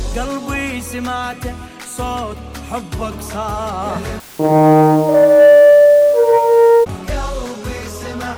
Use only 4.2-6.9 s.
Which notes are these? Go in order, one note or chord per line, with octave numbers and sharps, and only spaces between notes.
D#3
D5
A#4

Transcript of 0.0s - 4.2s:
قلبي سمعته صوت حبك صار.